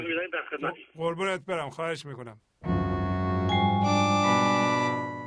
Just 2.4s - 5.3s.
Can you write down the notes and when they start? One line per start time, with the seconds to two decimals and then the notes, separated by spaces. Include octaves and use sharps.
2.63 G#1 C#2 F#2 F3 F#4
3.09 G#2 F3
3.49 G3 G#5
3.83 D4 D6
4.24 B2 B5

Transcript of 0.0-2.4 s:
امیرایی در خدمتی. قربونت برم خواهش می‌کنم.